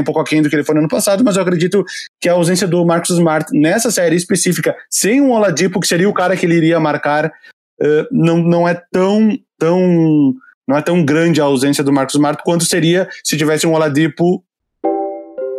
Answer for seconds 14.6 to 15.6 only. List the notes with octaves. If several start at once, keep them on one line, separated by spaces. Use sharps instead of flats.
E4 G4 B4 D5 G5
G4 C5